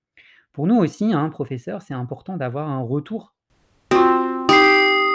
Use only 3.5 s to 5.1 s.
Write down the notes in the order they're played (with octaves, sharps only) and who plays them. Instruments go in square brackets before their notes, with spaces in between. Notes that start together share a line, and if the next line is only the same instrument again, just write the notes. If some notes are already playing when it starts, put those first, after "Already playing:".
[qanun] C4 [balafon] F4 F#4
[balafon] D#4 [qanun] G4 [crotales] D#6 C7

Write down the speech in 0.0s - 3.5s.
Pour nous aussi, hein, professeurs, c'est important d'avoir un retour